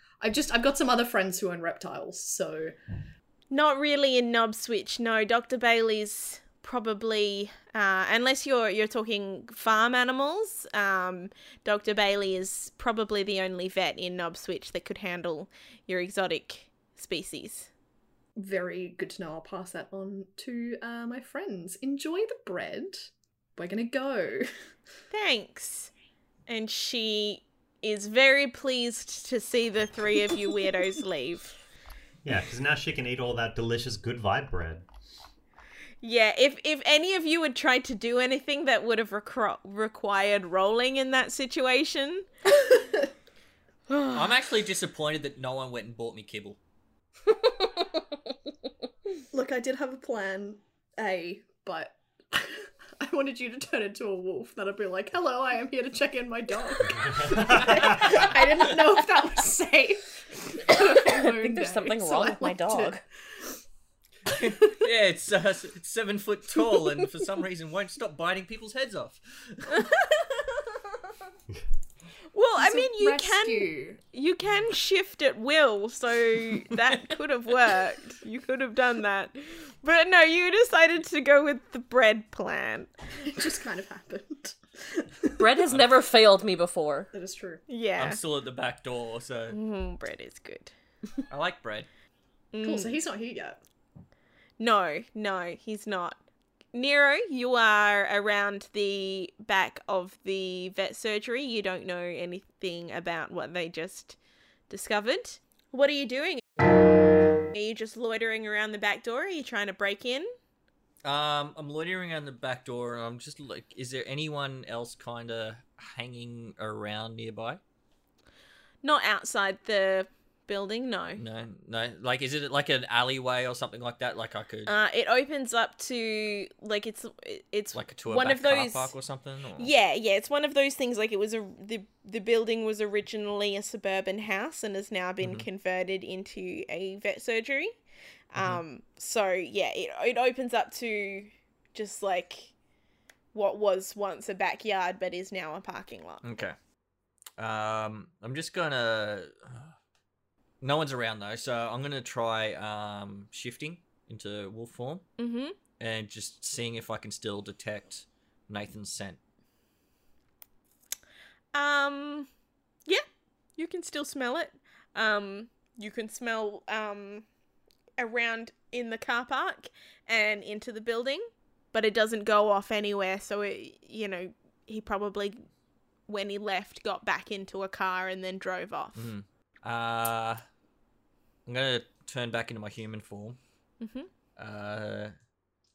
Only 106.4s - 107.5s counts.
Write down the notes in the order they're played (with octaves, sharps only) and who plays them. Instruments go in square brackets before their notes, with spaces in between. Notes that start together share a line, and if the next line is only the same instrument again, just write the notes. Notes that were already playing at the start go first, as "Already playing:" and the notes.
[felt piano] F#2 F3 B6 [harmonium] D#3